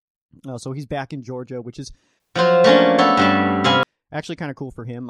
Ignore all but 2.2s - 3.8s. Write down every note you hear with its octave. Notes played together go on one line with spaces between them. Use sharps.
F3 F#3 C5
A3 A#3 C#4 D4
B3 A4 C#5
G2 G3 A5
C3 F5 G#5 B5